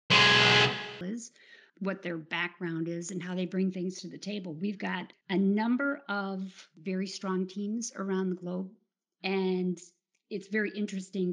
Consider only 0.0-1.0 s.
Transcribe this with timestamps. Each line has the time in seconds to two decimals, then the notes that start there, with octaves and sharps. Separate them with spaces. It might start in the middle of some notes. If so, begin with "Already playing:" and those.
0.11 B1 G#3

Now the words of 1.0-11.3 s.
is what their background is and how they bring things to the table. We've got a number of very strong teams around the globe, and it's very interesting